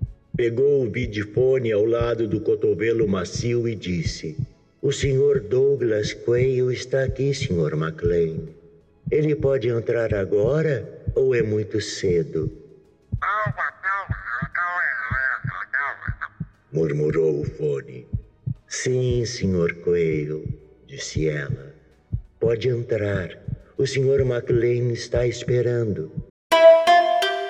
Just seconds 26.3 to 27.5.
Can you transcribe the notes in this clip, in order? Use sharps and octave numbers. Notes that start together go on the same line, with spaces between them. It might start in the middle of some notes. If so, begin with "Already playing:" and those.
E4
F4
G4